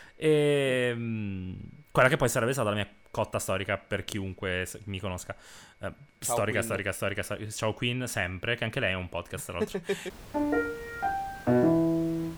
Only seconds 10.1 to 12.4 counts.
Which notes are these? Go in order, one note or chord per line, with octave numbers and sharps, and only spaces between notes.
D4
A#4
G5
B2
E3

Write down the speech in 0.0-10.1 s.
Ehm, quella che poi sarebbe stata la mia cotta storica per chiunque mi conosca. Eh, storica, storica, storica, storica. Ciao Queen, sempre, che anche lei è un podcast tra l'altro.